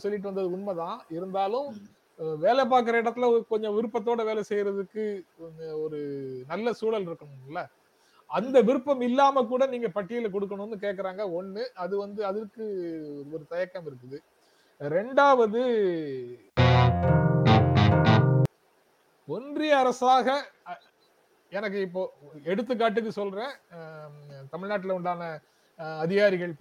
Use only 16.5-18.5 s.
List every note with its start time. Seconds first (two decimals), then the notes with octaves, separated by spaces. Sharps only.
16.57 F2 B2
17.03 C3 D#3
17.47 F2 A2
17.77 G#2
17.91 C3 D#3
18.06 A2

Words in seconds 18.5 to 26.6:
ஒன்றிய அரசாக எனக்கு இப்போ எடுத்துக்காட்டுக்கு சொல்றேன். தமிழ்நாட்டில் உண்டான அதிகாரிகள்